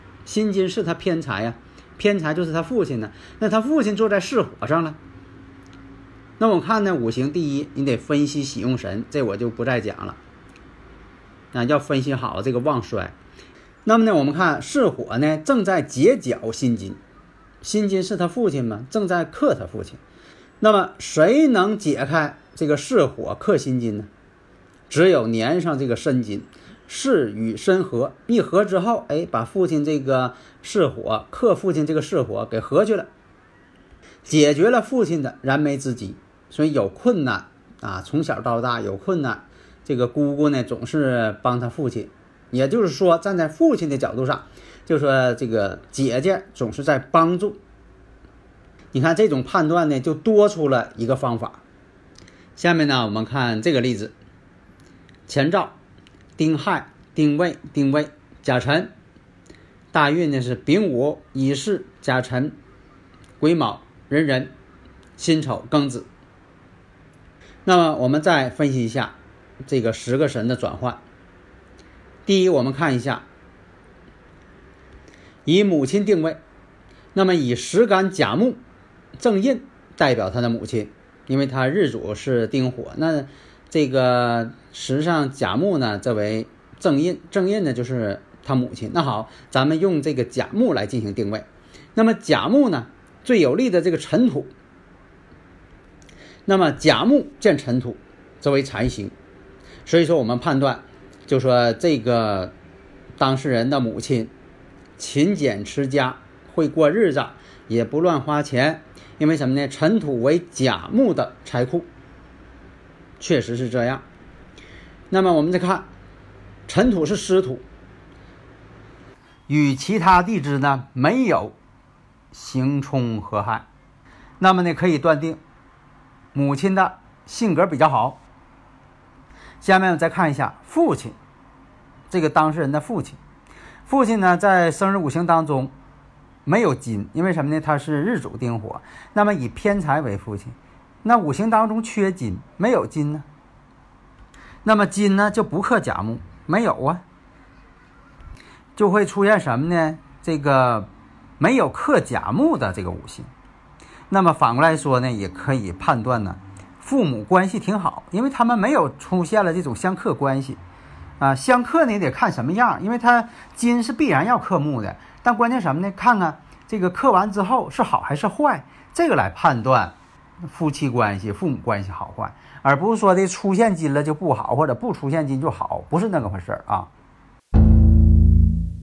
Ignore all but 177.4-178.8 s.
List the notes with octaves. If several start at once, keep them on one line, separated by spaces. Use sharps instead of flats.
A1 E2 A2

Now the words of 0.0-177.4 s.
辛金是他偏财呀，偏财就是他父亲呢。那他父亲坐在巳火上了。那我看呢，五行第一，你得分析喜用神，这我就不再讲了。那要分析好这个旺衰。那么呢，我们看巳火呢正在解角辛金，辛金是他父亲吗？正在克他父亲。那么谁能解开这个巳火克辛金呢？只有粘上这个申金，巳与申合，一合之后，哎，把父亲这个巳火克父亲这个巳火给合去了，解决了父亲的燃眉之急。所以有困难啊，从小到大有困难，这个姑姑呢总是帮他父亲，也就是说站在父亲的角度上，就说这个姐姐总是在帮助。你看这种判断呢，就多出了一个方法。下面呢，我们看这个例子：前兆丁亥、丁未、丁未、甲辰，大运呢是丙午、乙巳、甲辰、癸卯、壬壬、辛丑、庚子。那么我们再分析一下这个十个神的转换。第一，我们看一下以母亲定位，那么以十干甲木正印代表他的母亲，因为他日主是丁火，那这个时上甲木呢作为正印，正印呢就是他母亲。那好，咱们用这个甲木来进行定位。那么甲木呢最有利的这个尘土。那么甲木见尘土，则为财星。所以说我们判断，就说这个当事人的母亲勤俭持家，会过日子，也不乱花钱。因为什么呢？尘土为甲木的财库，确实是这样。那么我们再看，尘土是湿土，与其他地支呢没有刑冲合害，那么呢可以断定母亲的性格比较好。下面我们再看一下父亲，这个当事人的父亲，父亲呢在生日五行当中。没有金，因为什么呢？他是日主丁火，那么以偏财为父亲，那五行当中缺金，没有金呢，那么金呢就不克甲木，没有啊，就会出现什么呢？这个没有克甲木的这个五行，那么反过来说呢，也可以判断呢，父母关系挺好，因为他们没有出现了这种相克关系，啊，相克呢得看什么样，因为它金是必然要克木的。但关键什么呢？看看这个刻完之后是好还是坏，这个来判断夫妻关系、父母关系好坏，而不是说的出现金了就不好，或者不出现金就好，不是那个回事儿啊。